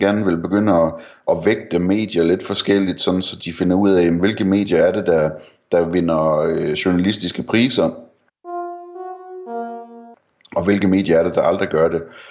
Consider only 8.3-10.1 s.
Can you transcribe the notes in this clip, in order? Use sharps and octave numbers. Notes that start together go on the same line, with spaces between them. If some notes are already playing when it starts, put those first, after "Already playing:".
F4
F#4
A#3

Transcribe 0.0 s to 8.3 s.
gerne vil begynde at, at vægte medier lidt forskelligt, sådan så de finder ud af, hvilke medier er det, der, der vinder øh, journalistiske priser,